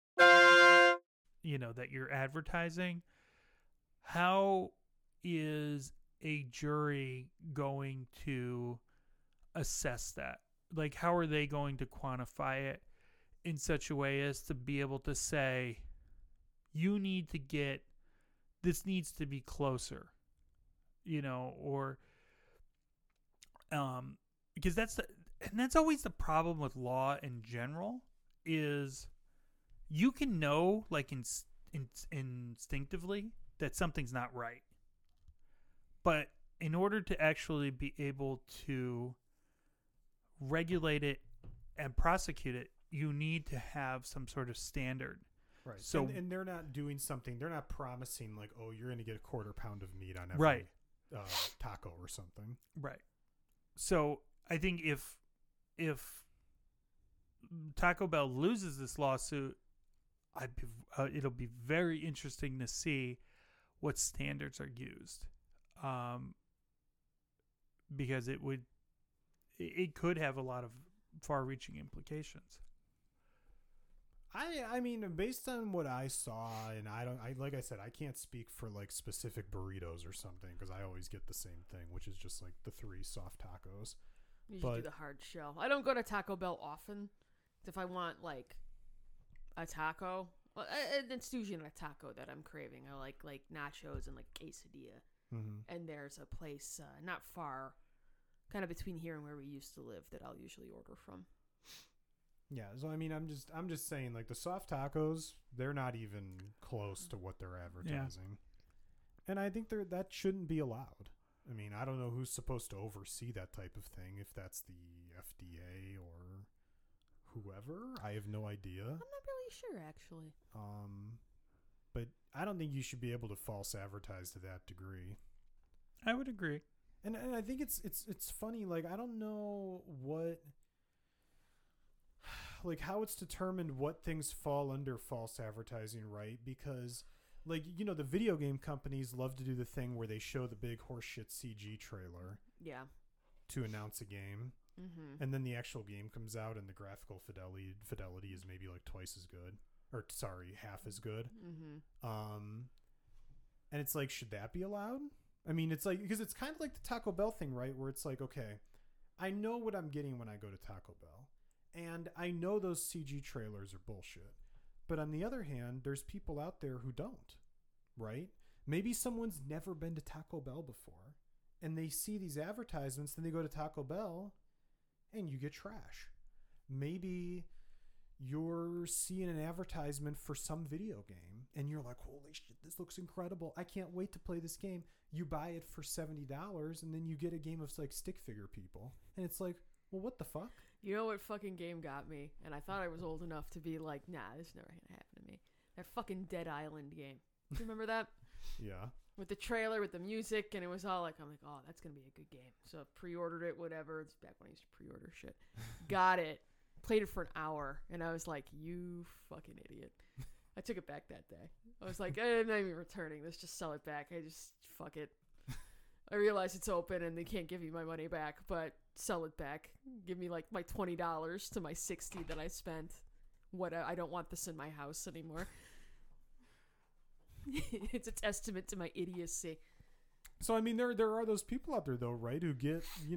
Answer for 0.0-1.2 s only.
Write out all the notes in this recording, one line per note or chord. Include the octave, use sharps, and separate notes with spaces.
F4 C5 F5